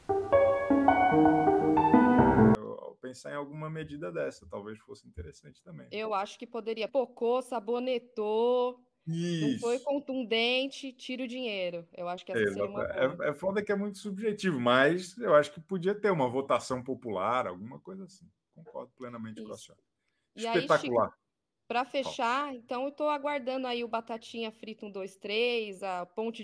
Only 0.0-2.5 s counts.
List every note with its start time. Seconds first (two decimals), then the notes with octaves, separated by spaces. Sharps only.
0.09 G4
0.32 C#5
0.70 C#4
0.88 F#5
1.11 D#3
1.25 F#5
1.47 G4
1.61 D#3
1.77 A5
1.94 B3
2.18 C2
2.38 A2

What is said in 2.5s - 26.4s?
Eu, pensar em alguma medida dessa, talvez fosse interessante também. Eu acho que poderia. Pocou, sabonetou, não Isso. foi contundente, tira o dinheiro. Eu acho que essa seria uma. É, é foda que é muito subjetivo, mas eu acho que podia ter uma votação popular, alguma coisa assim. Concordo plenamente com a Isso. senhora. E Espetacular. Para fechar, então eu tô aguardando aí o Batatinha Frita 1, 2, 3, a Ponte